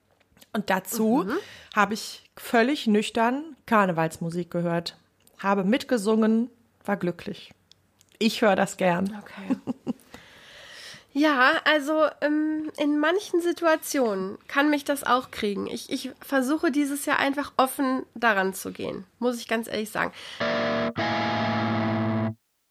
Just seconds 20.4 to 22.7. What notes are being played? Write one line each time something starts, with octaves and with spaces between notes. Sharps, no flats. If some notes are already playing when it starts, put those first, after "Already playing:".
A#3 A#4 D5 E5
A2 A#3 E4 D#5 F5 G#5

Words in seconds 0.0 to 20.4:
Und dazu habe ich völlig nüchtern Karnevalsmusik gehört. Habe mitgesungen, war glücklich. Ich höre das gern. Okay. Ja, also ähm, in manchen Situationen kann mich das auch kriegen. Ich, ich versuche dieses Jahr einfach offen daran zu gehen, muss ich ganz ehrlich sagen.